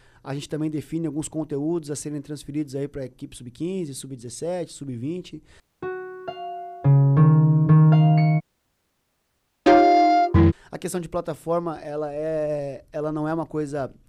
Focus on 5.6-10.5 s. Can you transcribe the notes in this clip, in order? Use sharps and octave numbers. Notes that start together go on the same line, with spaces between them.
F#4
F5
C#3
D#3
D#3
F5
C#7
D#4 F4 G4 C#5 F5
F2 D#3 G#3 E4